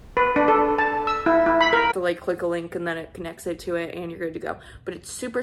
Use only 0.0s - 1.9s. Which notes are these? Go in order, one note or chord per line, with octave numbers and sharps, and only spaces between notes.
B4
D4
A4
A5
E6
E4
E4
B5
A#4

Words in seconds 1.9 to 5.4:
to like click a link and then it connects it to it and you're good to go. But it's super